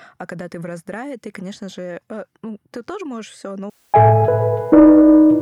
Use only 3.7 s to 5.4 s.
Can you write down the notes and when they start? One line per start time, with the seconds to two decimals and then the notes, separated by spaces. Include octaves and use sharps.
3.94 A2 A4 E5 G#5
4.28 B4
4.72 D#4 E4 B4 D5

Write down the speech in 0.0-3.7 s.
А когда ты в раздрае, ты, конечно же, э, ну, ты тоже можешь все, но